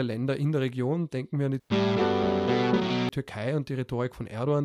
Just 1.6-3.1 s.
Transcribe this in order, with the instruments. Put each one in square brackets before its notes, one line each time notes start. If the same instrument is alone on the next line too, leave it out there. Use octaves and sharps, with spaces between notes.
[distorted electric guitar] A2 [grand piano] G3
[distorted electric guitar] G2 [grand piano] B3 F#4 A4
[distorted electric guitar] F#2 [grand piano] G3
[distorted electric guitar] B2 [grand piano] B3 F#4 A4
[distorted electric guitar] B2 [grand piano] F#3
[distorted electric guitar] A2
B2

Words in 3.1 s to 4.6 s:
Türkei und die Rhetorik von Erdogan,